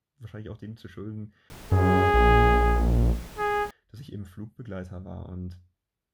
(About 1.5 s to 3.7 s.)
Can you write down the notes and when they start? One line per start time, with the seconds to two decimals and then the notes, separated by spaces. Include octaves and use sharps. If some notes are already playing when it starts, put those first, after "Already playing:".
1.72 F#2 G#4
2.14 A#1
3.38 G#4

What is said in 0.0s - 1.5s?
wahrscheinlich auch dem zu schulden,